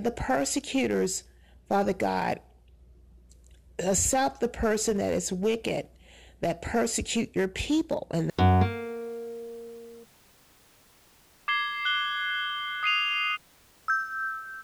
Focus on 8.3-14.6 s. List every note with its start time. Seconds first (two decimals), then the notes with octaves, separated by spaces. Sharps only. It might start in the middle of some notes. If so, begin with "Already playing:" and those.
8.38 F#2
8.61 A#3
11.48 D6 G#6 C7 G7
11.85 F#6 G7
12.83 D#6 C7 D#7 F7
13.88 E6 G6